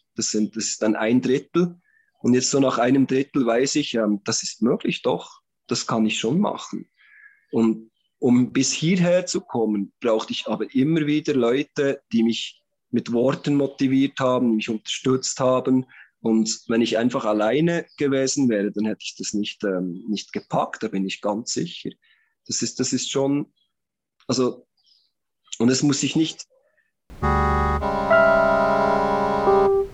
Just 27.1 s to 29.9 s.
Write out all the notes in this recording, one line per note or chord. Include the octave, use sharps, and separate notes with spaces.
D2 G3 F#4 G#4
C#3 G3 G#3
E5 F6
G4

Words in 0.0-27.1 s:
Das sind, das ist dann ein Drittel. Und jetzt so nach einem Drittel weiß ich, ähm, das ist möglich, doch. Das kann ich schon machen. Und um bis hierher zu kommen, brauchte ich aber immer wieder Leute, die mich mit Worten motiviert haben, mich unterstützt haben, und wenn ich einfach alleine gewesen wäre, dann hätte ich das nicht, ähm, nicht gepackt, da bin ich ganz sicher. Das ist, das ist schon, also, und es muss sich nicht,